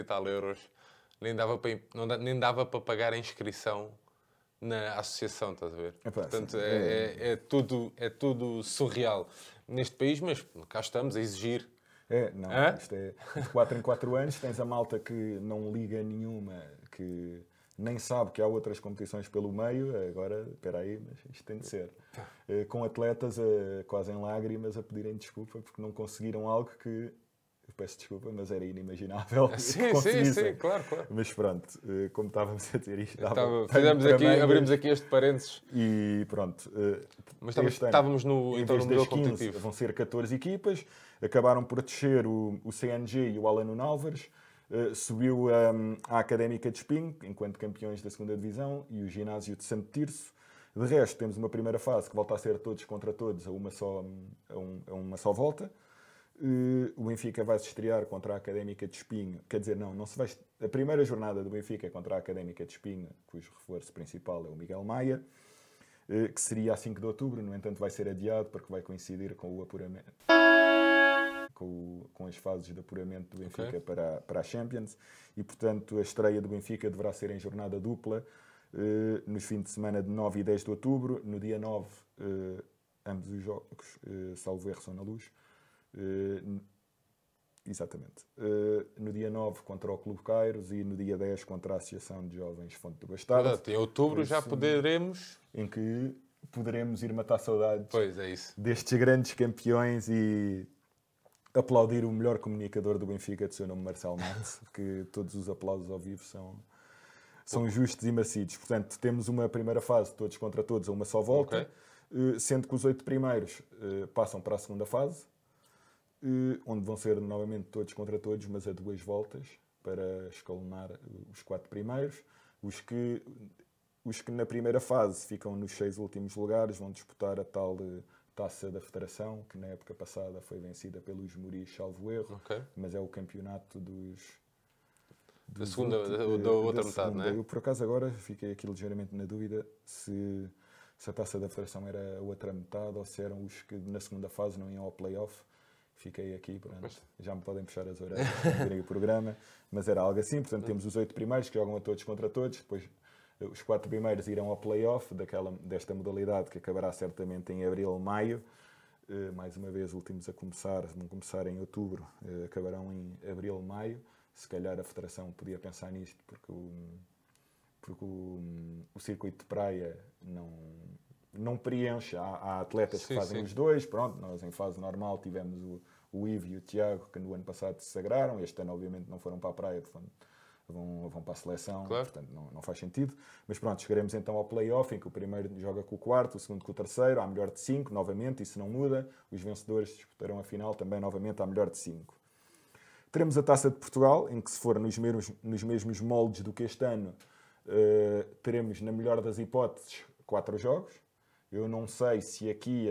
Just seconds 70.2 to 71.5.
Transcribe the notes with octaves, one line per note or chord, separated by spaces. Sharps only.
C#4 E4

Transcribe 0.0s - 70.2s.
e tal euros. Nem dava para, não, nem dava para pagar a inscrição na associação, estás a ver? É Portanto, é, é, é, tudo, é tudo surreal neste país, mas cá estamos a exigir é, não, Hã? isto é de 4 em 4 anos, tens a malta que não liga nenhuma, que nem sabe que há outras competições pelo meio, agora, espera aí, mas isto tem de ser. Eh, com atletas a, quase em lágrimas a pedirem desculpa porque não conseguiram algo que peço desculpa, mas era inimaginável. Sim, sim, sim, claro, claro. Mas pronto, eh, como estávamos a dizer isto, Estava, fizemos aqui, abrimos aqui este parênteses. E pronto. Eh, mas estávamos, ano, estávamos no, em então, vez no das 15, vão ser 14 equipas, acabaram por descer o, o CNG e o Alano Álvares, uh, subiu um, ehm, a Académica de Espinho, enquanto campeões da segunda Divisão, e o Ginásio de Santo Tirso. De resto, temos uma primeira fase que volta a ser todos contra todos a uma só, a um, a uma só volta. Uh, o Benfica vai se estrear contra a Académica de Espinho. Quer dizer, não, não se vai. A primeira jornada do Benfica é contra a Académica de Espinho, cujo reforço principal é o Miguel Maia, uh, que seria a 5 de outubro, no entanto, vai ser adiado porque vai coincidir com, o apuramento,